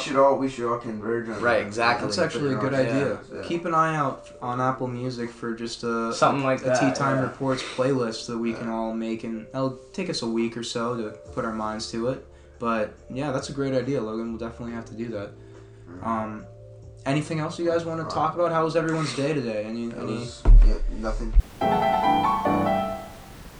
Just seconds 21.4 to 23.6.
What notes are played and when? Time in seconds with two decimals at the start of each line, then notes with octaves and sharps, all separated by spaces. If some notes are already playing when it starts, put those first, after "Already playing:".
21.61 E2 C#3 F#3 A3 E5 G5
21.71 F#5 A5
21.82 E5 G5
21.92 F#5 A5
22.03 G1 G2 E3 A3 G5 B5
22.23 A5 C#6
22.45 G1 G2 E3 A3 D5 F#5
22.66 E5 G5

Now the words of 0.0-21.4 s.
We should all we should all converge on Right, that. exactly. that's actually a good Yeah, idea. yeah. Keep an eye out on Apple Music for just a Something like a that. Tea Time yeah. Reports playlist that we can all make, and it'll take us a week or so to put our minds to it. But yeah, that's a great idea, Logan. We'll definitely have to do that. Um, anything else you guys want to talk about? How was everyone's day today? Any any was, yeah, nothing.